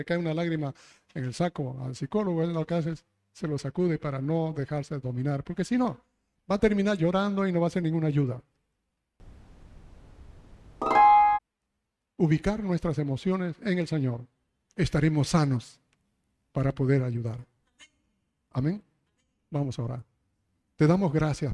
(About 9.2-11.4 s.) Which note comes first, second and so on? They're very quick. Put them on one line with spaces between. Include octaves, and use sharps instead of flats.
D#6 E6 C6 G#5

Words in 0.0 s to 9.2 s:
cae una lágrima en el saco al psicólogo, él lo que hace es se lo sacude para no dejarse dominar, porque si no, va a terminar llorando y no va a hacer ninguna ayuda.